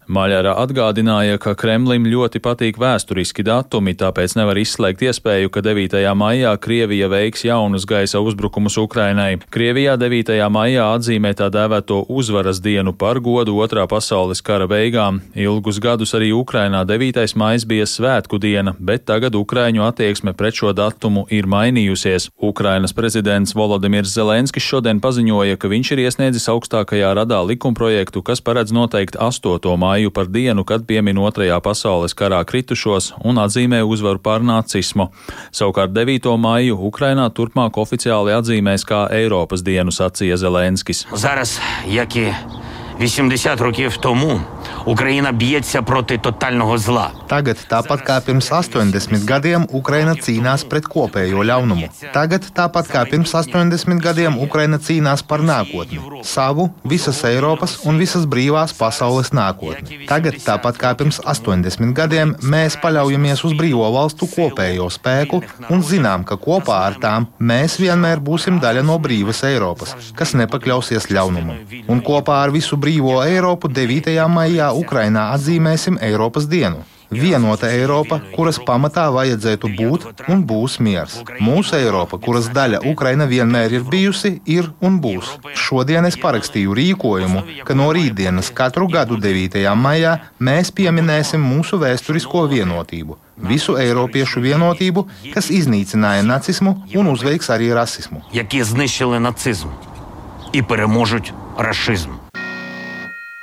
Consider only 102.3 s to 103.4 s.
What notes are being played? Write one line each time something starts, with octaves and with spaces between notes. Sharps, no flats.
F#2 B2 F6 A#6 D#7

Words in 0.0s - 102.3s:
Maļara atgādināja, ka Kremlim ļoti patīk vēsturiski datumi, tāpēc nevar izslēgt iespēju, ka 9. maijā Krievija veiks jaunus gaisa uzbrukumus Ukrainai. Krievijā 9. maijā atzīmē tā dēvēto uzvaras dienu par godu otrā pasaules kara beigām. Ilgus gadus arī Ukrainā 9. maijs bija svētku diena, bet tagad Ukraiņu attieksme pret šo datumu ir mainījusies mainījusies. Ukrainas prezidents Volodimirs Zelenskis šodien paziņoja, ka viņš ir iesniedzis augstākajā radā likumprojektu, kas paredz noteikt 8. māju par dienu, kad piemin Otrajā pasaules karā kritušos un atzīmē uzvaru pār nacismu. Savukārt 9. māju Ukrainā turpmāk oficiāli atzīmēs kā Eiropas dienu, sacīja Zelenskis. Zaras, jaki 80 rokļu tomu. Ukraina bieться проти totālного zla. Tagad, tāpat kā pirms 80 gadiem, Ukraina cīnās pret kopējo ļaunumu. Tagad, tāpat kā pirms 80 gadiem, Ukraina cīnās par nākotni, savu, visas Eiropas un visas brīvās pasaules nākotni. Tagad, tāpat kā pirms 80 gadiem, mēs paļaujamies uz brīvo valstu kopējo spēku un zinām, ka kopā ar tām mēs vienmēr būsim daļa no brīvas Eiropas, kas nepakļausies ļaunumam. Un kopā ar visu brīvo Eiropu 9. maijā Ukrainā atzīmēsim Eiropas dienu. Vienota Eiropa, kuras pamatā vajadzētu būt un būs miers. Mūsu Eiropa, kuras daļa Ukraina vienmēr ir bijusi, ir un būs. Šodien es parakstīju rīkojumu, ka no rītdienas katru gadu 9. maijā mēs pieminēsim mūsu vēsturisko vienotību. Visu Eiropiešu vienotību, kas iznīcināja nacismu un uzveiks arī rasismu. Які знищили нацизм і переможуть рашизм.